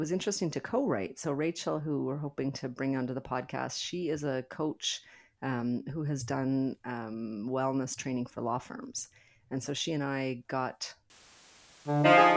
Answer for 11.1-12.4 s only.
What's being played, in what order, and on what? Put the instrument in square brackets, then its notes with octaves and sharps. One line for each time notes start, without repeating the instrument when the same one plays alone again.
[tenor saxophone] D3
[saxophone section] F3 [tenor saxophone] D#4
[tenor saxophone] G#4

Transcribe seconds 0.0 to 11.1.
was interesting to co-write. So Rachel, who we're hoping to bring onto the podcast, she is a coach um, who has done um, wellness training for law firms, and so she and I got